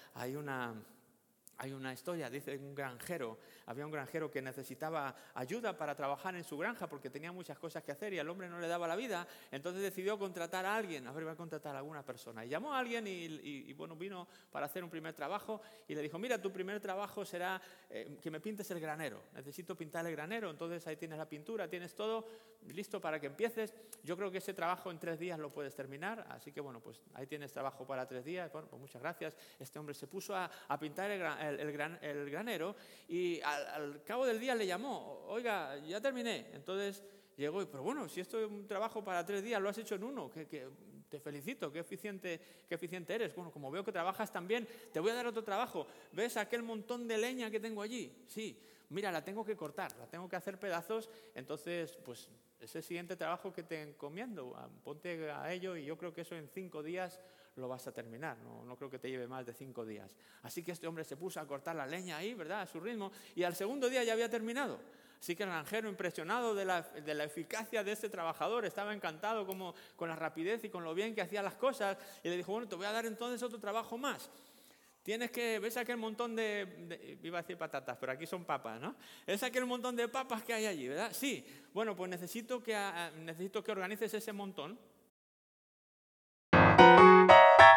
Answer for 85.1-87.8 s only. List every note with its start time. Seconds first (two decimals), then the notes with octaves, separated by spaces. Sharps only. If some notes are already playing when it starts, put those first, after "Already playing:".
86.53 G#1 F2
86.78 F3 B4 F#5 A#5
86.97 F#3 F#4 G#4 C#6
87.29 C#5 D#5 E5 F#5 A#5
87.59 E5 G5 A#5 C#6 G#6 A6